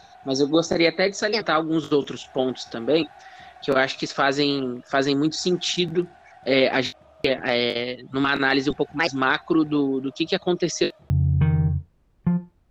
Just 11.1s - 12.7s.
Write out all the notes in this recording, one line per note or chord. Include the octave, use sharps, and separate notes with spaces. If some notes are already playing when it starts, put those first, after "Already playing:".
Already playing: F2 C#3
D#3
F3